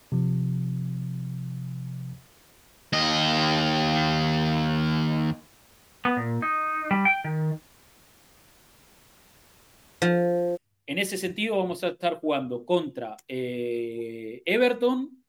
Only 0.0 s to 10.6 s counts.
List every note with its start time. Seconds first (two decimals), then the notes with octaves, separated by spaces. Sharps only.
0.12 C3 F3
2.93 D#2 D#5
6.05 B3
6.17 A#2
6.42 D#4
6.91 G3
7.05 G5
7.24 D#3
10.02 F3